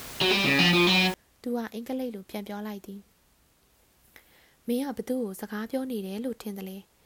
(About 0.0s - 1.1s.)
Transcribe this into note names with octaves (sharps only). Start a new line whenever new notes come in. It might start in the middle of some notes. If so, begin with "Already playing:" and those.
F#3
G3
C#3
F3
F3
F#3